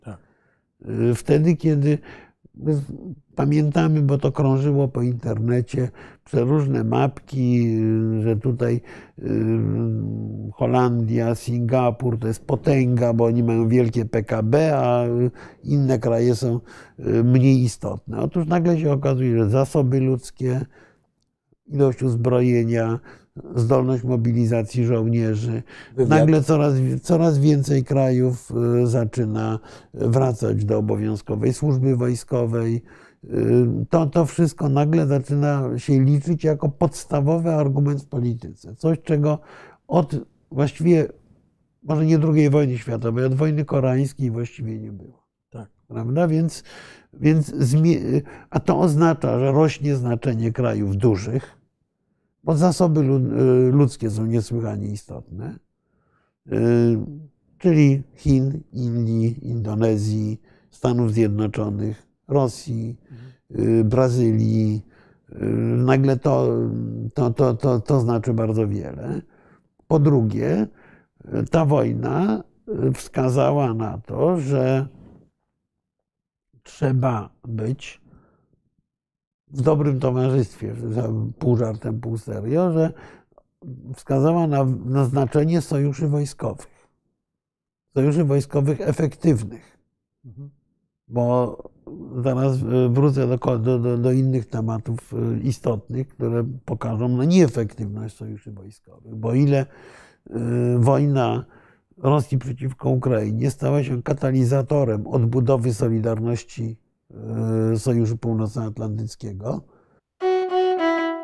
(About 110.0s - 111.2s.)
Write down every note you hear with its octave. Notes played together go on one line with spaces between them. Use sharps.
F#4
F#4
E4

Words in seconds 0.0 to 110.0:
Tak. Wtedy, kiedy pamiętamy, bo to krążyło po internecie, przeróżne mapki, że tutaj y, Holandia, Singapur to jest potęga, bo oni mają wielkie PKB, a inne kraje są y, mniej istotne. Otóż nagle się okazuje, że zasoby ludzkie, ilość uzbrojenia, zdolność mobilizacji żołnierzy. Nagle coraz, coraz więcej krajów y, zaczyna wracać do obowiązkowej służby wojskowej. Y, to, to wszystko nagle zaczyna się liczyć jako podstawowy argument w polityce. Coś, czego od właściwie, może nie II wojny światowej, od wojny koreańskiej właściwie nie było. Tak. Prawda? Więc, więc, a to oznacza, że rośnie znaczenie krajów dużych, bo zasoby y, ludzkie są niesłychanie istotne, y, czyli Chin, Indii, Indonezji, Stanów Zjednoczonych, Rosji, y, Brazylii. Nagle to, to, to, to, to znaczy bardzo wiele. Po drugie, ta wojna wskazała na to, że trzeba być w dobrym towarzystwie, pół żartem, pół serio, że wskazała na, na znaczenie sojuszy wojskowych. Sojuszy wojskowych efektywnych. Bo zaraz e, wrócę do, do, do, innych tematów e, istotnych, które pokażą na nieefektywność sojuszy wojskowych. Bo ile e, wojna Rosji przeciwko Ukrainie stała się katalizatorem odbudowy solidarności Sojuszu Północnoatlantyckiego,